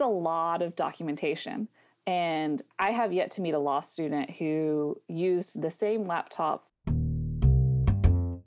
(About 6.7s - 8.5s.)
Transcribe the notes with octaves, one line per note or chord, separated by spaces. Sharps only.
D#1
C2
G2
F2